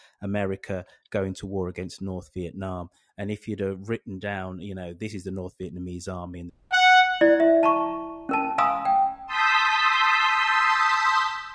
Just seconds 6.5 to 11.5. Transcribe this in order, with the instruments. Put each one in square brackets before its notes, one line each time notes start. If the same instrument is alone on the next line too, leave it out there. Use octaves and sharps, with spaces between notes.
[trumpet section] F#5
[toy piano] E4 D5
E5
A5 A#5 C#6
C#4 A#4 A5
F5 G#5 A#5 C6 D#6 E6
G5
[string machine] A5 C6 D#6 E6 G6 B6